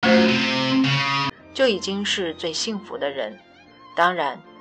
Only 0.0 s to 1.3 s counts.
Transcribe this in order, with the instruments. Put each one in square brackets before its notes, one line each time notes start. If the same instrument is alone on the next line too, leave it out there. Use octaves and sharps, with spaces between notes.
[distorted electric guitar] F#2 [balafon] A3 F4 C5
[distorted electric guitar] C3
C#3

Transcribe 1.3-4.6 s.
就已经是最幸福的人。当然，